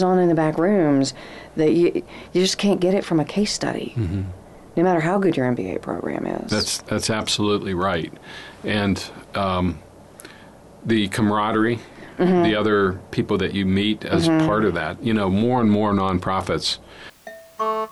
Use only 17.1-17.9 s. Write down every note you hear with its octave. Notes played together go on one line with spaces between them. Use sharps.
E5
A3 C#6 D6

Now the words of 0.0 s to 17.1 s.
on in the back rooms that you, you just can't get it from a case study, no matter how good your MBA program is. That's that's absolutely right, and um, the camaraderie, the other people that you meet as part of that. You know, more and more nonprofits,